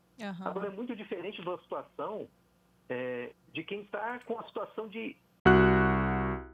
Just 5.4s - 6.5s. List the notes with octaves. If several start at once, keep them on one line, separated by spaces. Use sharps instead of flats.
C2 F#4 F#6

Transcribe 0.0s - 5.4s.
Uhum. Agora, é muito diferente da situação é, de quem está com a situação de